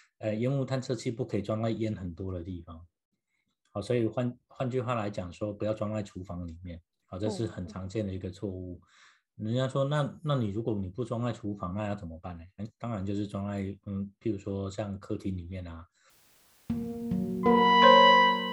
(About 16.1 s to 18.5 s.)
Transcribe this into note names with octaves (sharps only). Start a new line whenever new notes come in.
A#3
F#3
A#3 A#4 B4 B5
C5 C#5 C6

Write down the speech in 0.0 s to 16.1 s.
呃，烟雾探测器不可以装在烟很多的地方。好，所以换换句话来讲说，不要装在厨房里面。这是很常见的一个错误。人家说，那那你如果你不装在厨房，那要怎么办呢？当然就是装在嗯，譬如说像客厅里面啊，